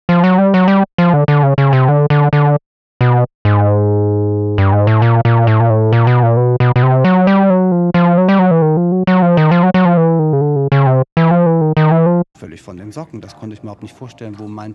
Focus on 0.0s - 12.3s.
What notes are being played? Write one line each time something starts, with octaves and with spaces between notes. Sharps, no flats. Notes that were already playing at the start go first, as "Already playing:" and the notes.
F3
F#3
G3
F#3
G3
F3
D3
D3
C#3
C#3
C3
D3
D3
D3
B2
G#2
G2
G#2
A2
A#2
A#2
A2
A#2
A2
A#2
B2
A#2
B2
B2
B2
C3
F#3
G3
F#3
F3
F3
F#3
G3
F#3
E3
D#3
F3
F#3
F#3
F3
D#3
F3
F#3
F#3
F3
E3
D#3
C#3
D3
C#3
C#3
C3
E3
F3
E3
D#3
D#3
E3
F3